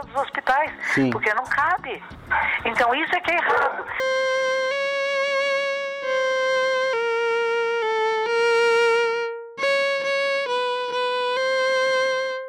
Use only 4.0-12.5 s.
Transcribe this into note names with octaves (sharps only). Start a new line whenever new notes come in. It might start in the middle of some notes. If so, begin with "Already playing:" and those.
Already playing: C5
C#5
C5
A#4
A4
A#4
C#5
C#5
B4
B4
C5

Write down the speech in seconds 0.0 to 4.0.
dos hospitais, Sim. porque não cabe. Então isso é que é errado.